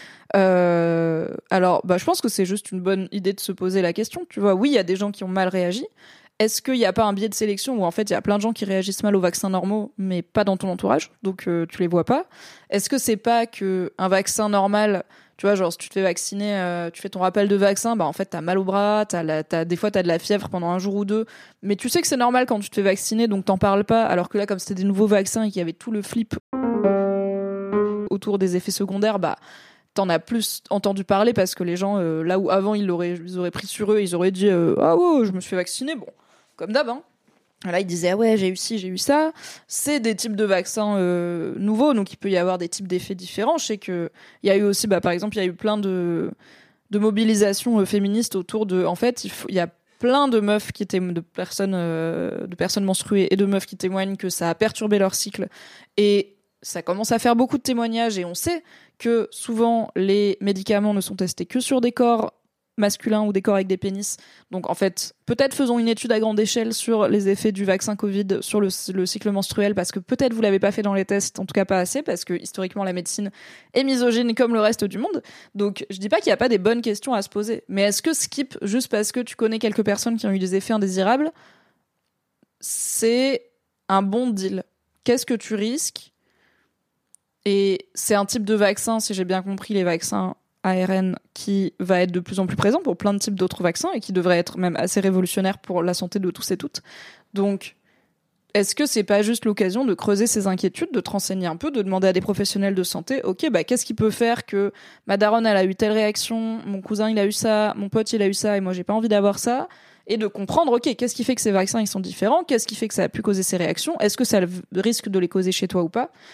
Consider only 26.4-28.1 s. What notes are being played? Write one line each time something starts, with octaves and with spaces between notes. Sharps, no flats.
C4
A#3
G#3
G3
G#3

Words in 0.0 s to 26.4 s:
Euh, alors, bah, je pense que c'est juste une bonne idée de se poser la question. Tu vois, oui, il y a des gens qui ont mal réagi. Est-ce qu'il n'y a pas un biais de sélection où en fait il y a plein de gens qui réagissent mal aux vaccins normaux, mais pas dans ton entourage, donc euh, tu les vois pas Est-ce que c'est pas que un vaccin normal, tu vois, genre si tu te fais vacciner, euh, tu fais ton rappel de vaccin, bah en fait t'as mal au bras, t'as, la, des fois t'as de la fièvre pendant un jour ou deux, mais tu sais que c'est normal quand tu te fais vacciner, donc t'en parles pas. Alors que là, comme c'était des nouveaux vaccins et qu'il y avait tout le flip